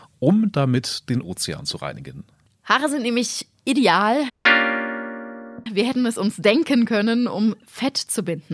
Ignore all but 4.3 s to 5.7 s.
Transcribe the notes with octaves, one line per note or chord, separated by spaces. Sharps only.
A#3 C#4 D4 F4 G4 A#4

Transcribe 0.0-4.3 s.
um damit den Ozean zu reinigen. Haare sind nämlich ideal.